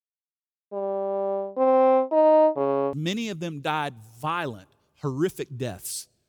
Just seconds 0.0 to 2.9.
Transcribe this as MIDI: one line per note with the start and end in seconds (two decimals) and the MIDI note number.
0.73 1.50 55
1.57 2.02 60
2.12 2.47 63
2.56 2.88 49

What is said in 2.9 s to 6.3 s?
Many of them died violent, horrific deaths